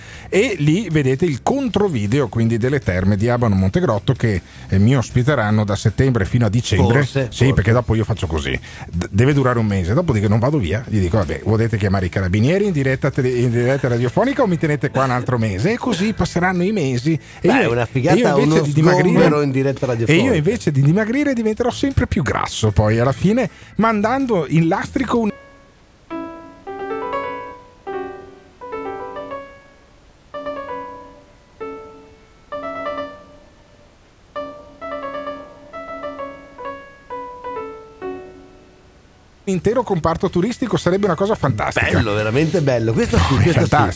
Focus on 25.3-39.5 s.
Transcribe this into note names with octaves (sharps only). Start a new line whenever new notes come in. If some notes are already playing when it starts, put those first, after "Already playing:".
Already playing: C#5
E4
G4
G4
A4
B4
C#5
B4
G4
F#4
B4
A4
G4
B4
D5
C#5
D5
D5
C#5
B4
A4
D5
E5
E5
D5
D5
D5
E5
D5
C#5
D5
D5
E5
E5
D5
C#5
B4
C#5
B4
B4
A4
F#4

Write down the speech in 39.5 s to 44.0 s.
intero comparto turistico sarebbe una cosa fantastica Bello, veramente bello. Questo sì, in realtà sì.